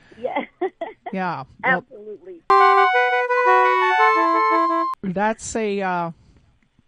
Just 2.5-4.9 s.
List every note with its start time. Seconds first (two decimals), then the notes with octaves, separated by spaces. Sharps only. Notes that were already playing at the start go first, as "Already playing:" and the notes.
Already playing: G4 C6
2.60 F#5
2.77 F#5
2.94 B4
3.12 B4
3.29 B4 B5
3.36 C6
3.43 F#4 B5
3.64 F#5
3.81 A5
3.99 A4 C6
4.16 E4
4.34 A4
4.51 E4
4.69 E4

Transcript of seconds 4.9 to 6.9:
that's a uh,